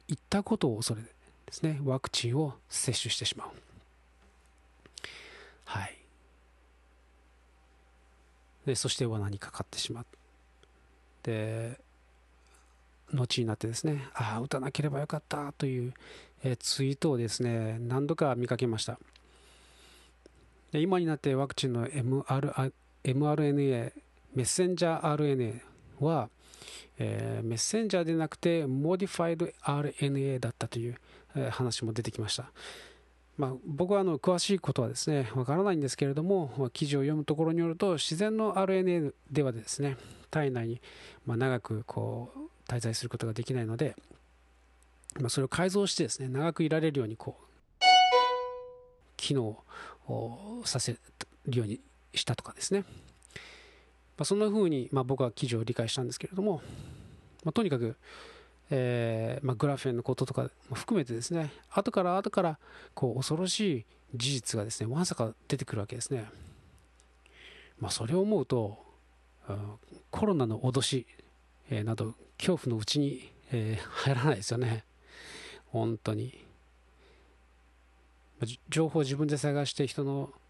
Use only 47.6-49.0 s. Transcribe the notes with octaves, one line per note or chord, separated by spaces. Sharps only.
F#5
B4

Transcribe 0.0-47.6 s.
たことを恐れですね、ワクチンを接種してしまう。はい。で、そして罠にかかってしまう。で、後になってですね、ああ、打たなければよかったという、えツイートをですね、何度か見かけました。で今になってワクチンの MR mRNA、メッセンジャー RNA は、えー、メッセンジャーでなくて、モディファイド RNA だったという、えー、話も出てきました。まあ、僕はあの詳しいことはですね、わからないんですけれども、記事を読むところによると、自然の RNA ではですね、体内にま長くこう滞在することができないので、ま、それを改造してですね、長くいられるようにこう